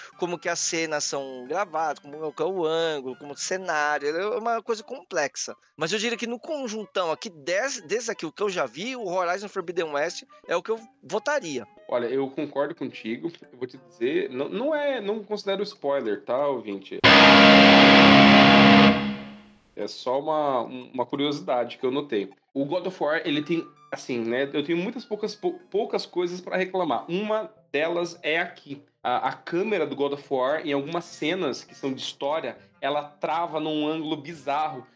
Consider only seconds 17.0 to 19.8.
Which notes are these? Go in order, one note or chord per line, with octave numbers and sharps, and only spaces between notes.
C#2 D#3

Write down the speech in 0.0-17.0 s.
como que as cenas são gravadas como é o ângulo como o cenário é uma coisa complexa mas eu diria que no conjuntão aqui desse, desse aqui o que eu já vi o Horizon Forbidden West é o que eu votaria Olha, eu concordo contigo. Eu vou te dizer, não, não é, não considero spoiler, tá, ouvinte?